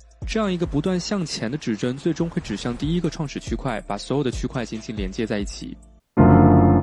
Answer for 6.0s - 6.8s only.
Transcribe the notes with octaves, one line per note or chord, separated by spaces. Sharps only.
F#1 F#2 D3 F3 A3 F4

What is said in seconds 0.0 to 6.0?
这样一个不断向前的指针，最终会指向第一个创始区块，把所有的区块紧紧连接在一起。